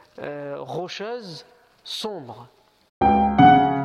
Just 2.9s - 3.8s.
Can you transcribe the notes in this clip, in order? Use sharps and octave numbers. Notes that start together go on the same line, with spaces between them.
C#2 G5
C#3 F#5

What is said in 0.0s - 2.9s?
euh, rocheuses sombres.